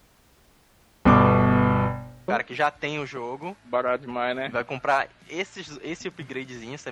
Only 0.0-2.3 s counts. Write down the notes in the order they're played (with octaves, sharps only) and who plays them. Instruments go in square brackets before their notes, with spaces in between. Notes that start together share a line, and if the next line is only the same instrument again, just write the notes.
[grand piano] G1 B2 D6